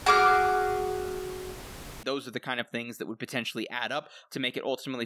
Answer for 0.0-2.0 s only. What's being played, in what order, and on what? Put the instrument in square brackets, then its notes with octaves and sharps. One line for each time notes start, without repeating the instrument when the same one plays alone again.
[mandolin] F#4 G#4 D6 F6